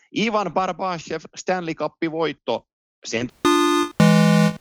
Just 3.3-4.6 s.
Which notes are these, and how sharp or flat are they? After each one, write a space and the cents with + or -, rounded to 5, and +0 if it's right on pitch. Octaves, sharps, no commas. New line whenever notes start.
D4 +5 F4 +0 D#6 -25
E3 +0 G#3 +0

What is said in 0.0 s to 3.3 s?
Ivan Barbashev, Stanley Cup-voitto St.